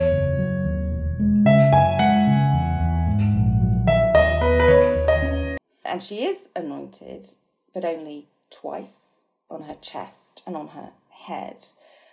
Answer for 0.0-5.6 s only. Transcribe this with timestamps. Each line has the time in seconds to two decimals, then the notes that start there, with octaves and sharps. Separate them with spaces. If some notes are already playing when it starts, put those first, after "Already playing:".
Already playing: E2 C#5
0.12 F#1
0.39 F#3
0.65 D#2
0.92 E1
1.20 G#3
1.45 C#3 E5
1.72 F#2 G#5
1.99 G#3 F#5
2.27 C#3
2.53 E2
2.80 E2
3.06 G#2
3.34 A#1
3.61 F#3
3.87 D#3 E5
4.14 D#2 D#5
4.41 B3 B4
4.60 B4
4.68 D#3 C#5
4.95 D#2
5.08 D#5
5.22 C#4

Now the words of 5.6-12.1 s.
And she is anointed, but only twice on her chest and on her head.